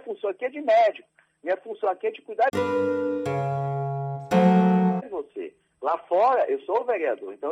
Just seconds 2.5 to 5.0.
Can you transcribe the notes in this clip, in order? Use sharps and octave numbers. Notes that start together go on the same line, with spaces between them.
D4 A#4 B4
C#3
F3 F#3 A3 A#3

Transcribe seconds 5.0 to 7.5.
de você. Lá fora, eu sou vereador, então